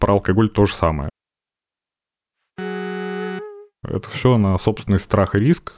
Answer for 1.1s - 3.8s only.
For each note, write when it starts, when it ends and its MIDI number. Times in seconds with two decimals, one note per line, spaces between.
2.58 3.38 54
2.58 3.60 68